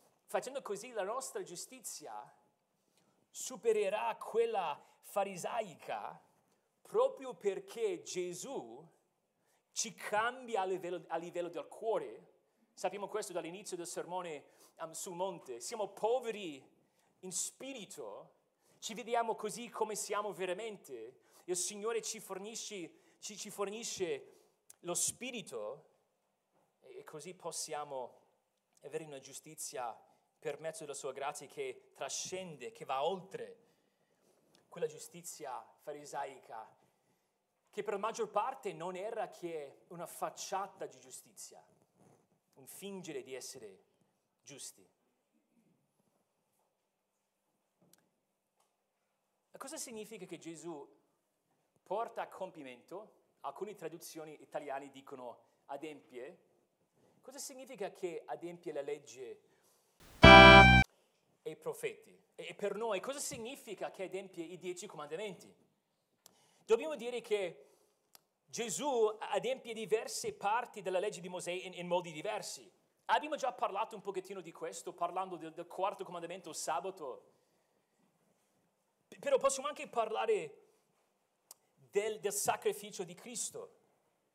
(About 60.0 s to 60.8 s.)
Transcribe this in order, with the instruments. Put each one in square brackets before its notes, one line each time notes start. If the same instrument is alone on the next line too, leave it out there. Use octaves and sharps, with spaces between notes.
[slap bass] B1 [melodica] G3 [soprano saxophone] E4 [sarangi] G5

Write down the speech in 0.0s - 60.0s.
facendo così la nostra giustizia supererà quella farisaica proprio perché Gesù ci cambia a livello, a livello del cuore. Sappiamo questo dall'inizio del sermone um, sul monte. Siamo poveri in spirito, ci vediamo così come siamo veramente. Il Signore ci fornisce, ci, ci fornisce lo spirito e così possiamo avere una giustizia per mezzo della sua grazia che trascende, che va oltre quella giustizia farisaica, che per la maggior parte non era che una facciata di giustizia, un fingere di essere giusti. Cosa significa che Gesù porta a compimento, alcune traduzioni italiane dicono adempie, cosa significa che adempie la legge